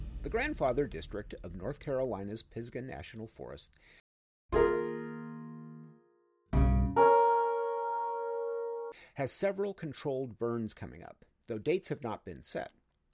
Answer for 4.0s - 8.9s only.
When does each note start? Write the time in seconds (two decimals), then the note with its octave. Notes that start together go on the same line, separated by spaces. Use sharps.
4.52 D#3 A#3 F4 G#4 A#4
6.53 B1 G2 C#3
6.96 C#4 A#4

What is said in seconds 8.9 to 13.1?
has several controlled burns coming up, though dates have not been set.